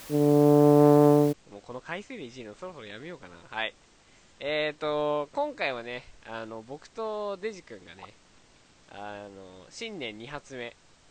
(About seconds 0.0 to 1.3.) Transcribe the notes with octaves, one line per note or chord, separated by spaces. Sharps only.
D3